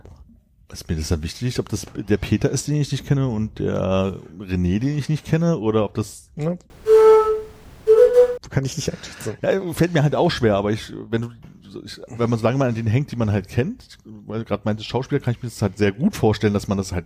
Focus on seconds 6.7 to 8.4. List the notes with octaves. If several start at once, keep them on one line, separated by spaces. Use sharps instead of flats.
A4
A4
B4
B4